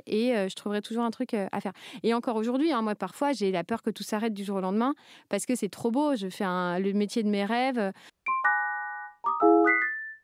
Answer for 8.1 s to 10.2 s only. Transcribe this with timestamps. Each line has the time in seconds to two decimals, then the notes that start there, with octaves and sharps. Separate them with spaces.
8.26 C6 D7
8.44 G#5 B5 D6 F#6 A#6
9.24 A#5 D6 D#6
9.40 E4 G#4 F5 G#5 E6
9.64 D#6 F#6 B6 C7
9.82 A6